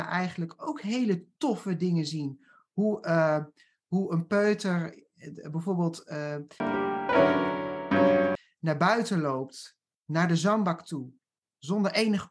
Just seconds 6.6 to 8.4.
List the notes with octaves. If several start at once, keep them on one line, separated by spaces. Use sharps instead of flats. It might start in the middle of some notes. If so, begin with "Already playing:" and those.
Already playing: D3 G3 A#3 E4 A#4
G4
B4
D3 F#3 C#4 E4 A#4
G2 F#3 C#4